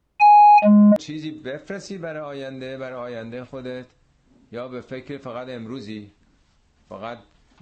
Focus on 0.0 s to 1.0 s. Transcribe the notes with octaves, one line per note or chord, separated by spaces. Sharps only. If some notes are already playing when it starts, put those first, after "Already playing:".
G#5
G#3